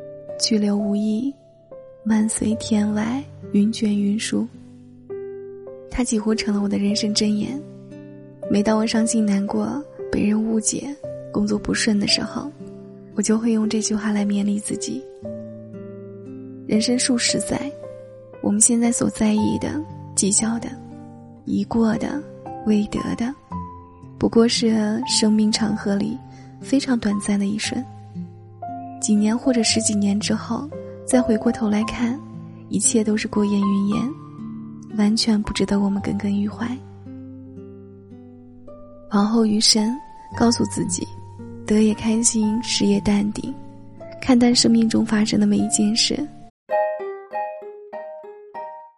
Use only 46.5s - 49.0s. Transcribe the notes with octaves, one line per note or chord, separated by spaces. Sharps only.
C5 D#5 G#5
G4
C5 D#5 G#5
G#4
D#5 G5 A#5
G#4
D#5 G5 A#5